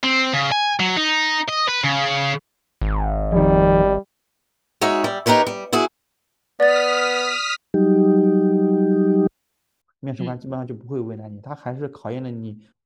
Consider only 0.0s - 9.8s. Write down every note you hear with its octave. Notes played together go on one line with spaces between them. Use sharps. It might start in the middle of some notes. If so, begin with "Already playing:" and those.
C4
C#3
G#5
F#3
D#4
D#5
B4
C#3
G#1
F2 D#3 G3
G#3 D#4 F#4 C#5 E5
G3
D#4 G4 A#4 B4 C#5
G3
E4 F#4 G#4
B3 D5 D#6 F6 A6 B6
F#3 G3 D#4 G4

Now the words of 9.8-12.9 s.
面试官基本上就不会为难你，他还是考验了你，